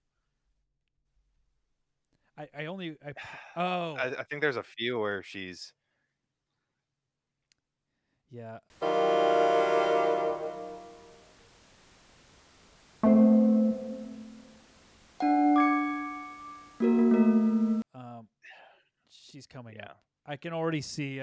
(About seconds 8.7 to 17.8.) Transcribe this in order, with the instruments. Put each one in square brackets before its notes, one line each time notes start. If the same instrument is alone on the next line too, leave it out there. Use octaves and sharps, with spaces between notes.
[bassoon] D#3 [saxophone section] F#3 G3 F4
[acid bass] A3 [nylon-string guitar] B3 C4 C5
[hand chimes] D4 F#5
D6 G#6 C#7
A#3 F#4 A#4
A#3
A3 A#4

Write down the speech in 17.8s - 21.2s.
um she's coming yeah. up. I can already see.